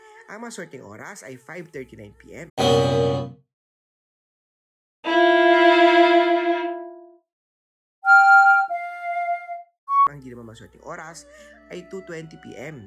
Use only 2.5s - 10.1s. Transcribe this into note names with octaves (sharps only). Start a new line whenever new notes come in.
C2 F#2 A#2 B3
E4 F4
G5 F6
F5
C#6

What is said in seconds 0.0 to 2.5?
Ang maswerteng oras ay 5.39pm.